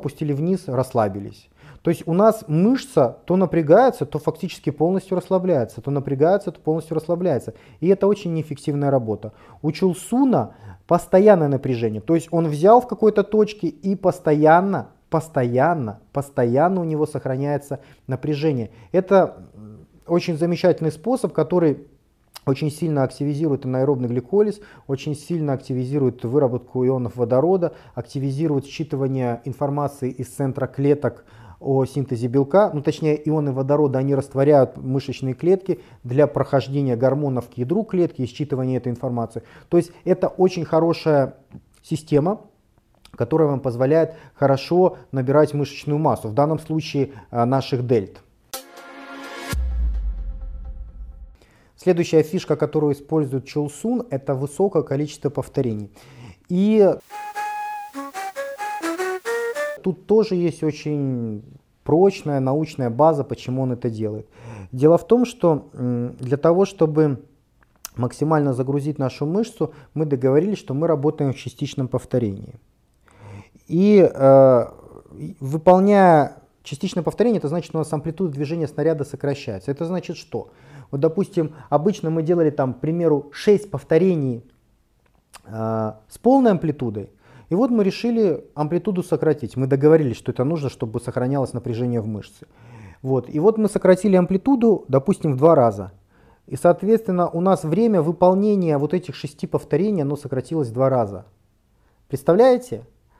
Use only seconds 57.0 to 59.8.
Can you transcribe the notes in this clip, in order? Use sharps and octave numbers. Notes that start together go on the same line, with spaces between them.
G#5
G#5
C#4
G5
C#5
G#5
E4
F#4
A#4
D5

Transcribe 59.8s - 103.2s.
тут тоже есть очень прочная научная база, почему он это делает. Дело в том, что для того, чтобы максимально загрузить нашу мышцу, мы договорились, что мы работаем в частичном повторении. И э, выполняя частичное повторение, это значит, что у нас амплитуда движения снаряда сокращается. Это значит что? Вот, допустим, обычно мы делали там, к примеру, 6 повторений с полной амплитудой. И вот мы решили амплитуду сократить. Мы договорились, что это нужно, чтобы сохранялось напряжение в мышце. Вот. И вот мы сократили амплитуду, допустим, в два раза. И, соответственно, у нас время выполнения вот этих шести повторений, оно сократилось в два раза. Представляете?